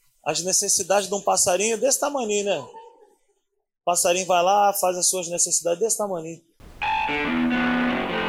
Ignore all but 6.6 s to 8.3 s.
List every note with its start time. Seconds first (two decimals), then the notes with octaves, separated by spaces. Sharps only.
6.83 G#5 A5
7.09 D3
7.24 E3 B3
7.52 F3 B3
7.89 C#3 F#3
8.09 F3 A3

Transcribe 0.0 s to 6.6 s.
as necessidades de um passarinho desse tamanho, né? passarinho vai lá, faz as suas necessidades desse tamanho.